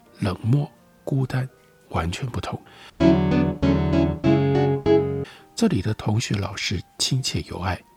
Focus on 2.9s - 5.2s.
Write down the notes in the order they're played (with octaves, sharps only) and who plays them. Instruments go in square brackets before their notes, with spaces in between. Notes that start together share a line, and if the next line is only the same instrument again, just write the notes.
[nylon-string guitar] E2 D3 F#3 C#4 E4
B3 D4
E2 D3 F#3 A3 C#4
C#4 E4
F#2 C#3 G#3 C#4 E4
D4 F#4
F#2 C#3 G#3 E4 G#4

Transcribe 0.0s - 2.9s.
冷漠、孤单，完全不同。